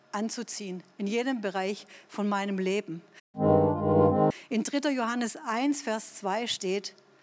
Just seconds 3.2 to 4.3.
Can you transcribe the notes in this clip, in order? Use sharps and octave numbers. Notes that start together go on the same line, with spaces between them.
G2 D#3 G#3 C4
C4
D4
G2 D#3 G#3 F4
F4
F4
D#3 G#3 C4